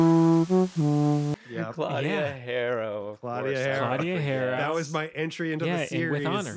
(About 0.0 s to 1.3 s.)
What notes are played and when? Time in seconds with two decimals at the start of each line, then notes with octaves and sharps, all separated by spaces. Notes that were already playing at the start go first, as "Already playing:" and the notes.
Already playing: E3
0.49 F#3
0.76 E3
0.81 D3